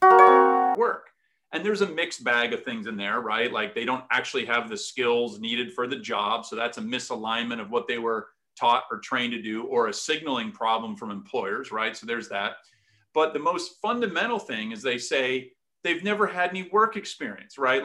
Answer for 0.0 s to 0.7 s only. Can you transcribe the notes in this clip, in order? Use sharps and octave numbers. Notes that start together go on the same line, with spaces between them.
F#4
A#3
C#5
C4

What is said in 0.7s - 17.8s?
work? And there's a mixed bag of things in there, right? Like they don't actually have the skills needed for the job. So that's a misalignment of what they were taught or trained to do, or a signaling problem from employers, right? So there's that. But the most fundamental thing is they say, they've never had any work experience, right?